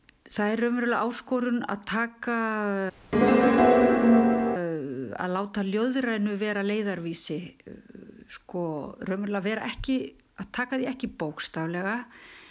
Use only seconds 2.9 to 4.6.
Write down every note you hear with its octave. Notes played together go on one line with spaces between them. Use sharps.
G#3 A#3
B3
A#3 C4
B3 C#4
B3 E4 F#4
G4
E4 F#4
A#3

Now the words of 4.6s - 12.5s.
að láta ljóðrænu vera leiðarvísi, sko raunverulega vera ekki, að taka því ekki bókstaflega